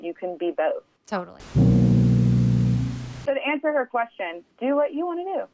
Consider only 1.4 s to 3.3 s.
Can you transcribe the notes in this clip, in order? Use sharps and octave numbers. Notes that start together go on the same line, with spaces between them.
C2 B2 D#3 F#3 A#3 C4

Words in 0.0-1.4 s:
You can be both. Totally.